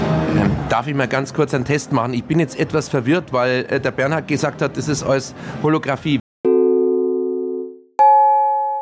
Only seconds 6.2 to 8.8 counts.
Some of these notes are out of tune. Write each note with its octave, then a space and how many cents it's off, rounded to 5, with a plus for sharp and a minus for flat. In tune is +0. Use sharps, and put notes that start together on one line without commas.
C4 +0 F#4 +0 A4 +5
C#5 -30 G#5 +45